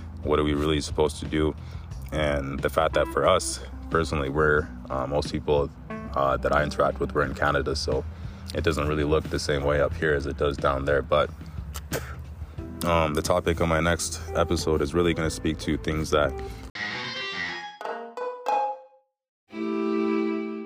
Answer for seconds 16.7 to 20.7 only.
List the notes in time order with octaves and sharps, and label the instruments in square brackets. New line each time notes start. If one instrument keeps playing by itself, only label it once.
[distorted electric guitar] G#2
B2
C5
G4
F2
G#5
[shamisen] G#3 A#3
B4
C5 G#5
[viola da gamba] A3 E4 G4